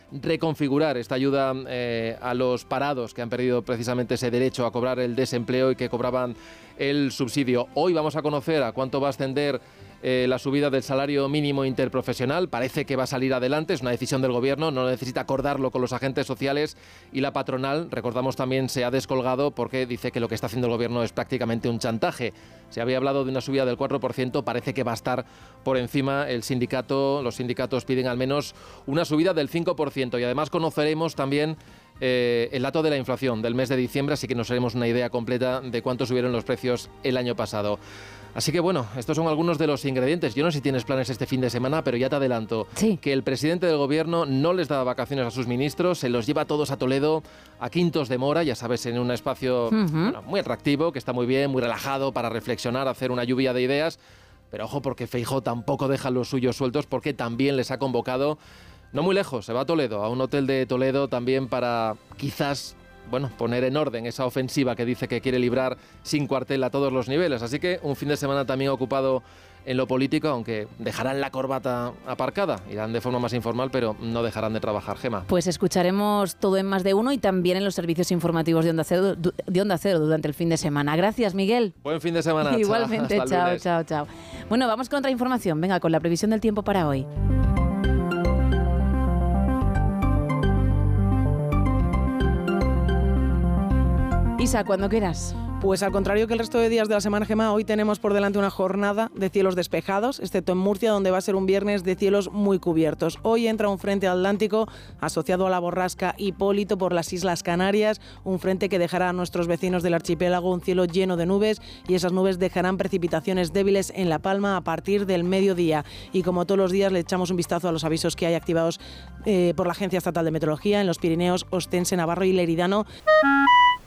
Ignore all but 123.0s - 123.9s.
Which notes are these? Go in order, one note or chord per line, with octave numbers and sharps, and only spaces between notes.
D#5
C#4
B5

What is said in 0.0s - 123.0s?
reconfigurar esta ayuda eh, a los parados que han perdido precisamente ese derecho a cobrar el desempleo y que cobraban el subsidio. Hoy vamos a conocer a cuánto va a ascender eh, la subida del salario mínimo interprofesional. Parece que va a salir adelante, es una decisión del gobierno, no necesita acordarlo con los agentes sociales y la patronal, recordamos también, se ha descolgado porque dice que lo que está haciendo el gobierno es prácticamente un chantaje. Se había hablado de una subida del 4%, parece que va a estar por encima. El sindicato, los sindicatos piden al menos una subida del 5% y además conoceremos también eh, el dato de la inflación del mes de diciembre, así que nos haremos una idea completa de cuánto subieron los precios el año pasado. Así que bueno, estos son algunos de los ingredientes. Yo no sé si tienes planes este fin de semana, pero ya te adelanto que el presidente del gobierno no les da vacaciones a sus ministros, se los lleva todos a Toledo, a Quintos de Mora, ya sabes, en un espacio bueno, muy atractivo, que está muy bien, muy relajado para reflexionar, hacer una lluvia de ideas. Pero ojo, porque Feijó tampoco deja los suyos sueltos, porque también les ha convocado, no muy lejos, se va a Toledo, a un hotel de Toledo también para quizás bueno, poner en orden esa ofensiva que dice que quiere librar sin cuartel a todos los niveles. Así que un fin de semana también ocupado en lo político, aunque dejarán la corbata aparcada, irán de forma más informal, pero no dejarán de trabajar, Gema. Pues escucharemos todo en más de uno y también en los servicios informativos de Onda Cero, de Onda Cero durante el fin de semana. Gracias, Miguel. Buen fin de semana. Igualmente, chao, chao, chao. Bueno, vamos con otra información. Venga, con la previsión del tiempo para hoy. Cuando quieras. Pues al contrario que el resto de días de la semana, Gema, hoy tenemos por delante una jornada de cielos despejados, excepto en Murcia, donde va a ser un viernes de cielos muy cubiertos. Hoy entra un frente atlántico asociado a la borrasca Hipólito por las Islas Canarias, un frente que dejará a nuestros vecinos del archipiélago un cielo lleno de nubes y esas nubes dejarán precipitaciones débiles en La Palma a partir del mediodía. Y como todos los días le echamos un vistazo a los avisos que hay activados eh, por la Agencia Estatal de Meteorología en los Pirineos, Ostense, Navarro y Leridano.